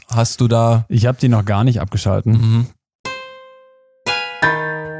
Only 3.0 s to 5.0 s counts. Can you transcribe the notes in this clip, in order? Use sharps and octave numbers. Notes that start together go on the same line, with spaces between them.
C5
B4 F5 G#5
D#3 B5 G6 A6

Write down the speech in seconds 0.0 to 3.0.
Hast du da. Ich habe die noch gar nicht abgeschalten. Mhm.